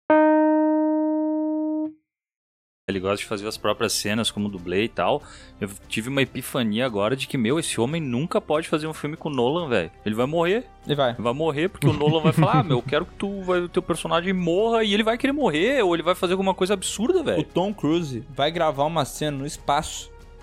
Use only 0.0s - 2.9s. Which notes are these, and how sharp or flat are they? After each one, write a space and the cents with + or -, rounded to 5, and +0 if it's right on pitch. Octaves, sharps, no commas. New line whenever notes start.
D#4 -10